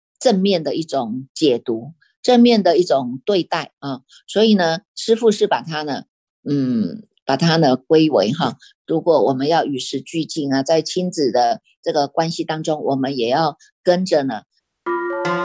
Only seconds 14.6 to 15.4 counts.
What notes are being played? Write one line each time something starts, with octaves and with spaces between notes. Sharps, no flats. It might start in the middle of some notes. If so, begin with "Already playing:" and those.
F4 D6 F6 A#6
C#5 A5
F3 F6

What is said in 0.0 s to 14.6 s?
正面的一种解读。正面的一种对待啊，所以呢，师傅是把它呢，嗯，把它呢归为哈。如果我们要与时俱进啊，在亲子的这个关系当中，我们也要跟着呢，